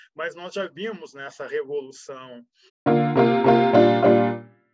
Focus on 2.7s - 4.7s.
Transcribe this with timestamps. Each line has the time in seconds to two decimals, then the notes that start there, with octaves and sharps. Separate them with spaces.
2.86 D3 A#3 F4
3.15 C3 A#3 F4
3.44 C3 A#3 F4
3.73 A#2 G3 D4 F4
4.03 A#2 G3 D4 F4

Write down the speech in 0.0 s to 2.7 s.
mas nós já vimos nessa revolução.